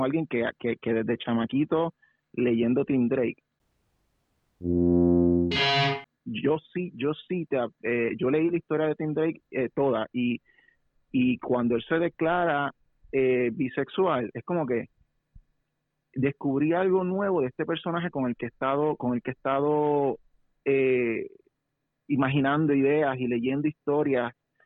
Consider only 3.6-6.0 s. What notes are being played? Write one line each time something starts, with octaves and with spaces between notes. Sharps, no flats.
F2
G#4 F5